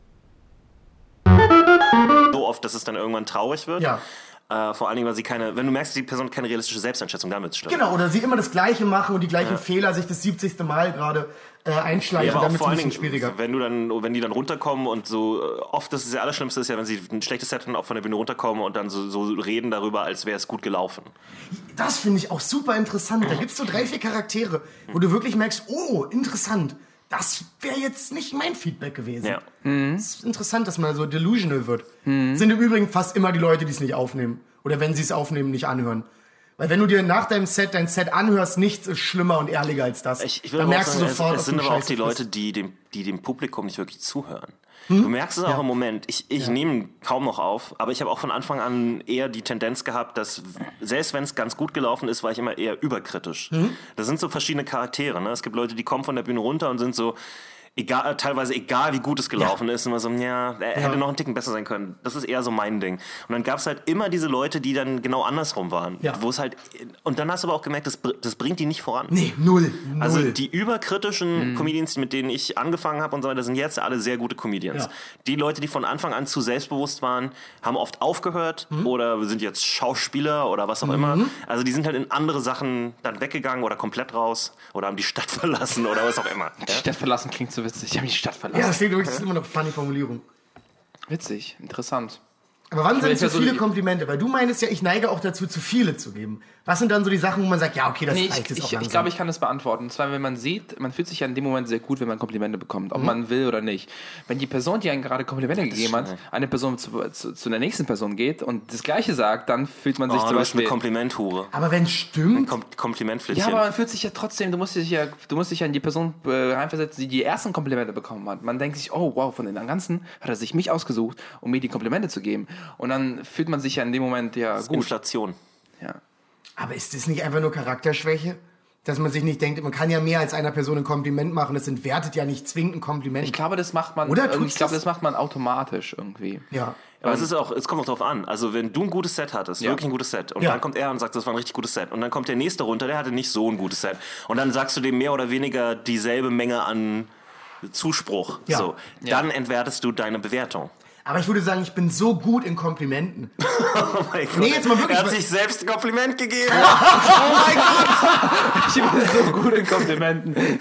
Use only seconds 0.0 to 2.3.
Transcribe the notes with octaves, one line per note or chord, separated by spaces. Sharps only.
F#2
A4
E4
F4
G#5
A#3
D4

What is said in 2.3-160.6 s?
so oft, dass es dann irgendwann traurig wird. Ja. Äh, vor allen Dingen, weil sie keine, wenn du merkst, die Person hat keine realistische Selbsteinschätzung, wird's schlimm. Genau, oder sie immer das Gleiche machen und die gleichen Fehler sich das 70. Mal gerade äh, einschleichen, Ja, aber auch damit vor allen ist es ein bisschen Dingen, schwieriger. wenn du dann, wenn die dann runterkommen und so, äh, oft das ist ja Allerschlimmste ist ja, wenn sie ein schlechtes Set dann auch von der Bühne runterkommen und dann so, so reden darüber, als wäre es gut gelaufen. Das finde ich auch super interessant. Da gibt's so drei, vier Charaktere, wo du wirklich merkst, oh, interessant. Das wäre jetzt nicht mein Feedback gewesen. Ja. Es ist interessant, dass man so delusional wird. Sind im Übrigen fast immer die Leute, die es nicht aufnehmen. Oder wenn sie es aufnehmen, nicht anhören. Weil wenn du dir nach deinem Set dein Set anhörst, nichts ist schlimmer und ehrlicher als das. Ich, ich Dann auch merkst sagen, du sofort, es, es sind aber auch die. Leute, die dem, die dem Publikum nicht wirklich zuhören. Du merkst es auch Hm? Ja. im Moment. Ich, ich nehme kaum noch auf, aber ich habe auch von Anfang an eher die Tendenz gehabt, dass selbst wenn es ganz gut gelaufen ist, war ich immer eher überkritisch. Hm? Das sind so verschiedene Charaktere. Ne? Es gibt Leute, die kommen von der Bühne runter und sind so egal, teilweise egal, wie gut es gelaufen ist, immer so, ja, er hätte noch einen Ticken besser sein können. Das ist eher so mein Ding. Und dann gab es halt immer diese Leute, die dann genau andersrum waren. Ja. Wo es halt, und dann hast du aber auch gemerkt, das, das bringt die nicht voran. Nee, null. null. Also die überkritischen Comedians, mit denen ich angefangen habe und so weiter, sind jetzt alle sehr gute Comedians. Ja. Die Leute, die von Anfang an zu selbstbewusst waren, haben oft aufgehört oder sind jetzt Schauspieler oder was auch immer. Also die sind halt in andere Sachen dann weggegangen oder komplett raus oder haben die Stadt verlassen oder was auch immer. Die Ja? Stadt verlassen klingt so witzig. Ich habe die Stadt ja, verlassen. das klingt wirklich, das ist immer noch funny Formulierung. Witzig, interessant. Aber wann sind zu ja so viele Komplimente? Weil du meinst ja, ich neige auch dazu, zu viele zu geben. Was sind dann so die Sachen, wo man sagt, ja, okay, das Nee, reicht ich, jetzt auch ich, langsam. ich glaube, ich kann das beantworten. Und zwar, wenn man sieht, man fühlt sich ja in dem Moment sehr gut, wenn man Komplimente bekommt, ob man will oder nicht. Wenn die Person, die einen gerade Komplimente gegeben hat, eine Person zu, zu, zu der nächsten Person geht und das Gleiche sagt, dann fühlt man sich Oh, zum du bist eine Beispiel... Komplimenthure. Aber wenn es stimmt, Kom Ja, Komplimentflittchen. aber man fühlt sich ja trotzdem, du musst dich ja, du musst dich ja in die Person äh, reinversetzen, die die ersten Komplimente bekommen hat. Man denkt sich, oh wow, von den ganzen hat er sich mich ausgesucht, um mir die Komplimente zu geben. Und dann fühlt man sich ja in dem Moment ja gut. Inflation. Ja. Aber ist das nicht einfach nur Charakterschwäche? Dass man sich nicht denkt, man kann ja mehr als einer Person ein Kompliment machen. Das entwertet ja nicht zwingend ein Kompliment. Ich glaube, das macht man, Oder äh, tut's ich glaube, das? das macht man automatisch irgendwie. ja. Aber es ist auch, es kommt auch drauf an. Also wenn du ein gutes Set hattest, Ja. wirklich ein gutes Set, und Ja. dann kommt er und sagt, das war ein richtig gutes Set, und dann kommt der nächste runter, der hatte nicht so ein gutes Set, und dann sagst du dem mehr oder weniger dieselbe Menge an Zuspruch, Ja. so, dann entwertest du deine Bewertung. Aber ich würde sagen, ich bin so gut in Komplimenten. Oh mein Gott. Nee, jetzt mal wirklich, Er hat sich selbst ein Kompliment gegeben. Ich bin so gut in Komplimenten.